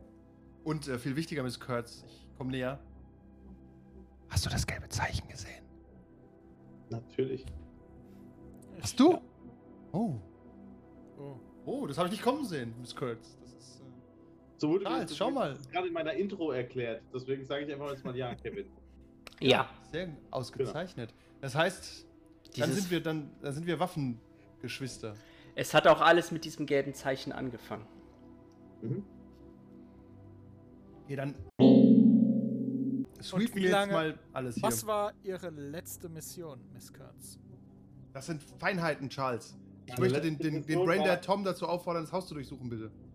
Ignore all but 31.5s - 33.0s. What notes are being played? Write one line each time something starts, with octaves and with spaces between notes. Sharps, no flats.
C3 G3 A3 A#3 C4 C#4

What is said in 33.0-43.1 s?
sweepen wie wir jetzt lange- mal alles hier. Was war Ihre letzte Mission, Miss Kurtz? Das sind Feinheiten, Charles. Ich Meine möchte den, den, den Braindead Tom dazu auffordern, das Haus zu durchsuchen, bitte.